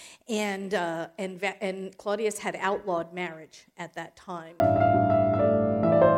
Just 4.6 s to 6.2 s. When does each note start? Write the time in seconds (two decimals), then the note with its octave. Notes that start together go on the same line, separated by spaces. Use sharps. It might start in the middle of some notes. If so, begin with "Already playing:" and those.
Already playing: A1 G2 E3 D5 E5 F5
4.76 E5
4.80 F5
4.94 G2
5.10 E5
5.33 E5
5.39 A3 D5
5.82 E3 E5
5.92 D5
6.02 C5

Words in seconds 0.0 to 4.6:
and, uh, and, and Claudius had outlawed marriage at that time.